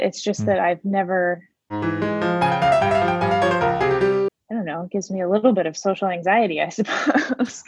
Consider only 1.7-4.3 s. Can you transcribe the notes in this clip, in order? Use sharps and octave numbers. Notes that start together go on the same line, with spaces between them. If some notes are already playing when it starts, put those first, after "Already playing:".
Already playing: G#2
E3
G#3
F3
C#3 G#5
G5
C#2 F5
E5
G2 G5
E5
F5
F3
G5
G2 G#5
F5
F3 C#5
C5
C#2 A#4
C3 G#4
G4
G3 G4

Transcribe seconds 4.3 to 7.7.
I don't know, it gives me a little bit of social anxiety, I suppose.